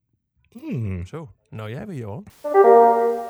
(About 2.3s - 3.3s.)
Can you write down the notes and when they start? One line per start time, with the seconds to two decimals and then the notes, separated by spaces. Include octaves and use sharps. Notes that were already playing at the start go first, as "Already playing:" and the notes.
2.44 D4
2.54 G4
2.64 A#3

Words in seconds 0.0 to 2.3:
Hmm. Zo, nou jij weer Johan.